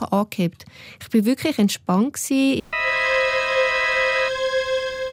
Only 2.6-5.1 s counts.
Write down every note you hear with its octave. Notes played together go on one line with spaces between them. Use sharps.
C5 D#5 E5 B5 G#6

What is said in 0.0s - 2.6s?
angehebt. Ich bin wirklich entspannt gewesen.